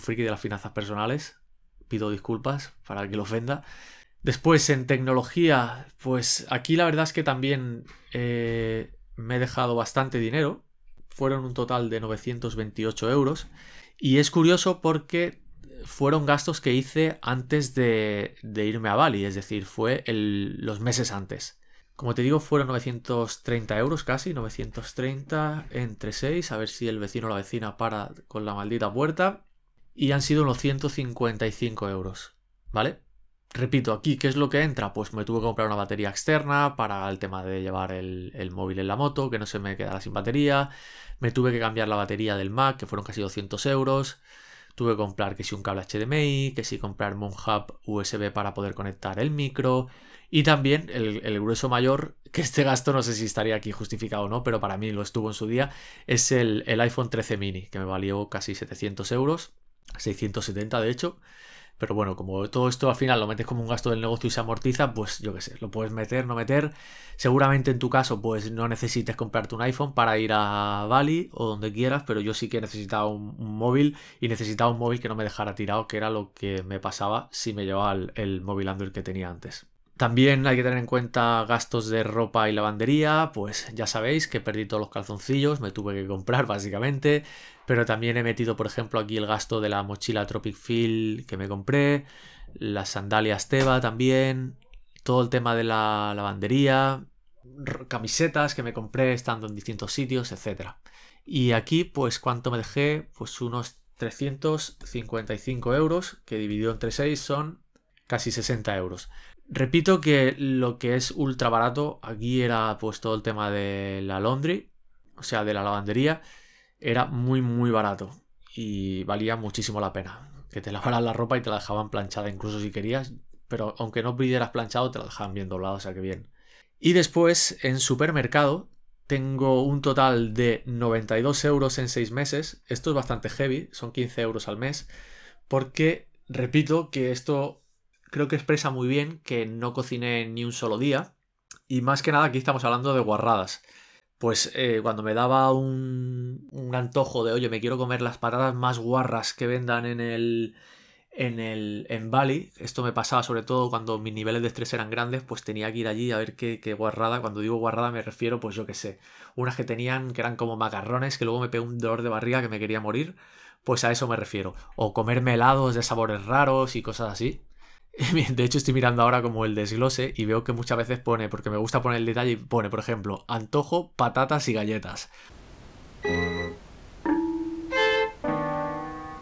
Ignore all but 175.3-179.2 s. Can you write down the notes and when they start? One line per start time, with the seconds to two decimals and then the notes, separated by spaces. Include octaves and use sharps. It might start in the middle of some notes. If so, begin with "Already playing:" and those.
176.04 F2 G#4 B6
177.06 D#4 E4
177.71 A4 C5
178.24 D#3 B3 D4